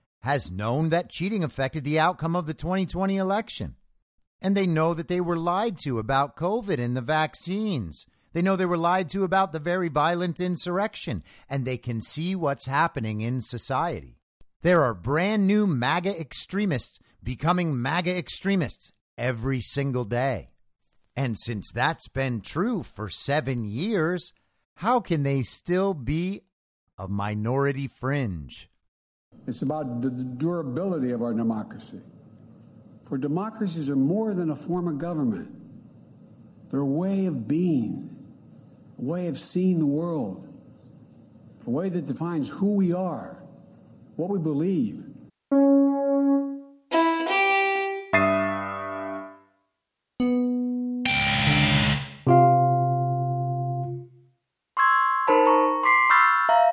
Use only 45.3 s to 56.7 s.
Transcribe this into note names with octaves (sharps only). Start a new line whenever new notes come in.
C#4
E4
G4
G2 E5 D#6 A6 C7 D#7
B3
C#2 G5
D3
C3 F4 F5
C6 C#6 E6 G#6
D#4 A#4 C5 A5 B5
A#5 C#6
C6 D6 B6 C7
B5 C#6 E6 F6 G6 A6
E5 F5 A#5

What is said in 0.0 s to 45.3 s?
has known that cheating affected the outcome of the 2020 election. And they know that they were lied to about COVID and the vaccines they know they were lied to about the very violent insurrection, and they can see what's happening in society. There are brand new MAGA extremists becoming MAGA extremists every single day. And since that's been true for seven years, how can they still be a minority fringe? It's about the durability of our democracy. For democracies are more than a form of government, they're a way of being a way of seeing the world, a way that defines who we are, what we believe,